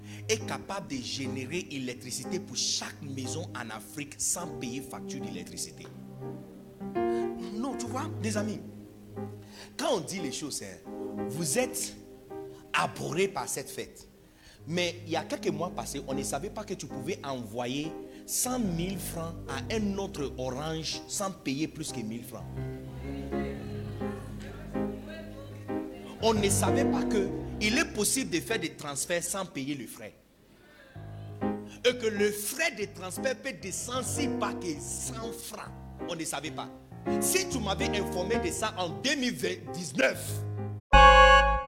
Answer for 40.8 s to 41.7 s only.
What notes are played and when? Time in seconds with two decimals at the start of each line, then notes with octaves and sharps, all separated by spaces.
40.93 G#1 C5 C#5 G#5 C#6 F#6